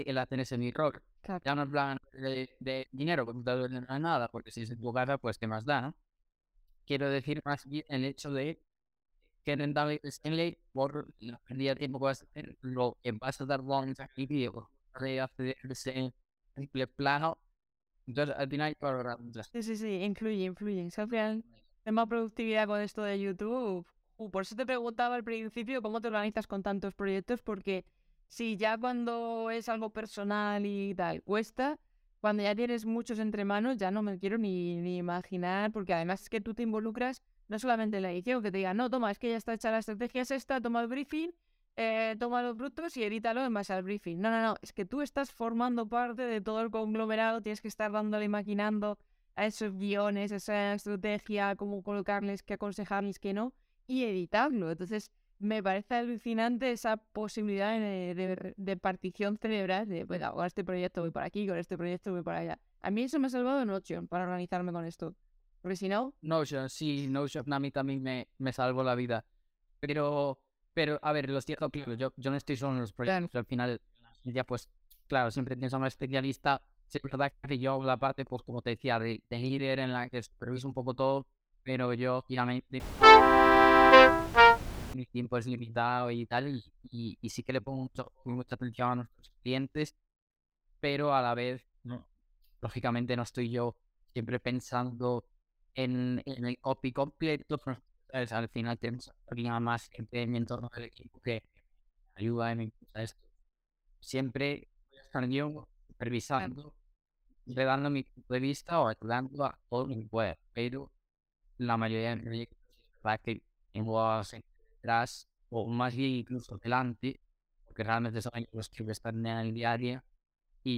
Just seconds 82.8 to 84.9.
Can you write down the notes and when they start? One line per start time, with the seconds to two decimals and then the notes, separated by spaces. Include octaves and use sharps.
83.02 C4 E4 G4 A4
83.91 C4 C5
84.36 A#3 A#4